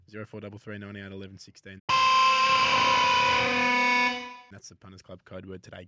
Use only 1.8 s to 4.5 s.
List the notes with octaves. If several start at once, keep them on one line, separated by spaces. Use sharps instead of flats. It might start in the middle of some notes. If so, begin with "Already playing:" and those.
B3 C5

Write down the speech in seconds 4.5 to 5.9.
That's the Punters Club code word today.